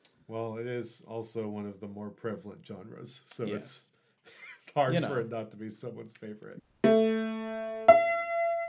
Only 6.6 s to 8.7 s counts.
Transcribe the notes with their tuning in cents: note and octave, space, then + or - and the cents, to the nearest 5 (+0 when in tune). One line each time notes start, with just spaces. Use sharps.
A3 +10
E5 +45